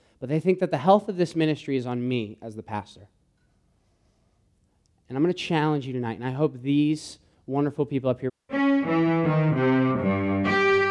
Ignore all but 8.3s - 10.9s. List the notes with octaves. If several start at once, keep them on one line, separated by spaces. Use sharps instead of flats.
C#4
E3
D#3
C3
G2
G4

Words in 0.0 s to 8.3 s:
but they think that the health of this ministry is on me as the pastor. And I'm going to challenge you tonight, and I hope these wonderful people up here